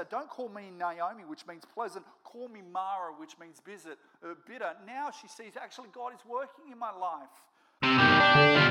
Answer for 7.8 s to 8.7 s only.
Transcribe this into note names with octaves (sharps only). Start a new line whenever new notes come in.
C3 E6
B2 D#3 G4
D4
D3
B2 G3 F4